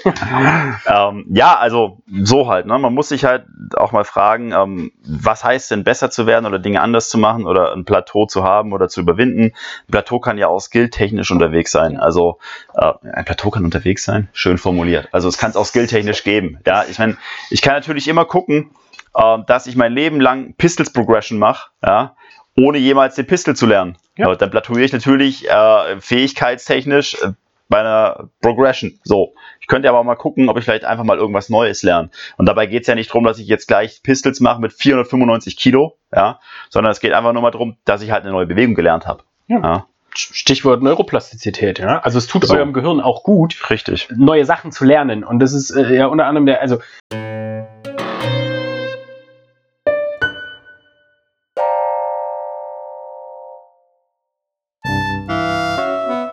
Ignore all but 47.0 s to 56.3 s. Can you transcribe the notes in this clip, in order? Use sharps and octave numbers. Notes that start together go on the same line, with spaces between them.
A2
C#4
D3 F#3 D#4
B2 C#4 D#4 C5
D5
F#6
C5 D5 F5 G5 A5 A#5
C2 G2 A5
E3 F5
C#4 F#4 C#5 E5
B3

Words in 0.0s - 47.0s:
ähm, ja, also so halt. Ne? Man muss sich halt auch mal fragen, ähm, was heißt denn besser zu werden oder Dinge anders zu machen oder ein Plateau zu haben oder zu überwinden. Ein Plateau kann ja auch skilltechnisch unterwegs sein. Also äh, ein Plateau kann unterwegs sein, schön formuliert. Also es kann es auch skilltechnisch geben. Ja, ich meine, ich kann natürlich immer gucken, äh, dass ich mein Leben lang Pistols Progression mache, ja, ohne jemals den Pistol zu lernen. Ja. Dann platouiere ich natürlich äh, fähigkeitstechnisch äh, bei einer Progression. So. Ich könnte aber auch mal gucken, ob ich vielleicht einfach mal irgendwas Neues lerne. Und dabei geht es ja nicht darum, dass ich jetzt gleich Pistols mache mit 495 Kilo, ja, sondern es geht einfach nur mal darum, dass ich halt eine neue Bewegung gelernt habe. Ja. Ja, Stichwort Neuroplastizität, ja. Also es tut So. eurem Gehirn auch gut, richtig. neue Sachen zu lernen. Und das ist äh, ja unter anderem der, also